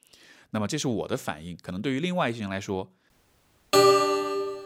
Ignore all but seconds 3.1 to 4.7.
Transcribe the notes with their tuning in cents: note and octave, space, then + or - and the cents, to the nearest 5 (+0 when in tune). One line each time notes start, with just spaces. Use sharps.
D4 +0 G4 +5 D5 +35